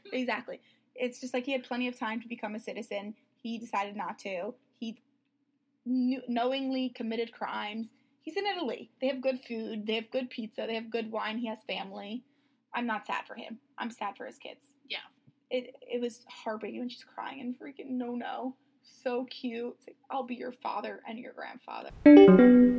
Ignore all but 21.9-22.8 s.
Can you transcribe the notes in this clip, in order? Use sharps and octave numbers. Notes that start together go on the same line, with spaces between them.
D4
G4
F#3
B3